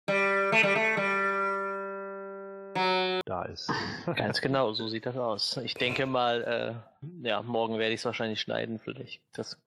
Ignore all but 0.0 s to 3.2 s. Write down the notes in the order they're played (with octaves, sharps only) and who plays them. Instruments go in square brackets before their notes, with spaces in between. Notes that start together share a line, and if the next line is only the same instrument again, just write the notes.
[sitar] G3
A3
G3
A3
G3
F#3